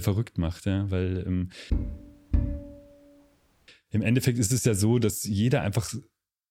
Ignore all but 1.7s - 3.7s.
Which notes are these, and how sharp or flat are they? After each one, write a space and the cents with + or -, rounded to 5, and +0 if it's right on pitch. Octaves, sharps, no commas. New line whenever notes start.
D4 -20
D4 -45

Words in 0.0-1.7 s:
verrückt macht, ja, weil ähm,